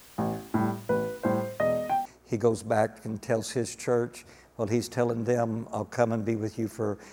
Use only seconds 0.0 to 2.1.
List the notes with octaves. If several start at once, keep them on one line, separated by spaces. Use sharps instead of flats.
A1
A2 G3
A1 B4
A2 G3 C5
E1 D#5
G5